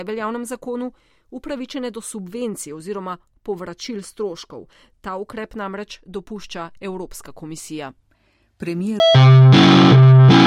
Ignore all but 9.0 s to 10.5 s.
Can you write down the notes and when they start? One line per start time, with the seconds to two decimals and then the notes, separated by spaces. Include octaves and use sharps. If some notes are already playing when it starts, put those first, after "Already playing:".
Already playing: E5
9.15 C3
9.52 F#3 C#4 E4
9.91 C3
10.28 F#3 C#4 E4